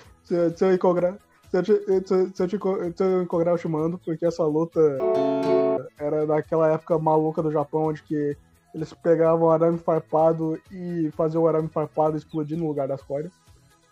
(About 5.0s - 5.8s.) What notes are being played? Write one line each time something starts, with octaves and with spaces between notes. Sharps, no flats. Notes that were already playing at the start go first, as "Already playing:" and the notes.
Already playing: F#3 A3
C#3
F#3 A3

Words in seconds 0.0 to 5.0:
Se, se eu encontrar. Se eu, te, se, eu- se eu te se eu encontrar, eu te mando, porque essa luta